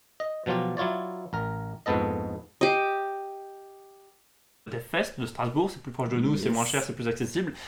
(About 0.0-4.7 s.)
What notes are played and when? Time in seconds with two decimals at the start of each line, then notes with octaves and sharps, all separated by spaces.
0.20 D#5
0.46 B2 F3 F#3 F4 G4
0.77 F#3 E4 F4 C#5 D5
1.33 A1 A#4
1.86 A#1 F2 G#2 B3 A4 D#5
2.61 G4 D#5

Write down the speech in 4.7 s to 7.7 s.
DevFest de Strasbourg, c'est plus proche de nous, c'est moins cher, c'est plus accessible.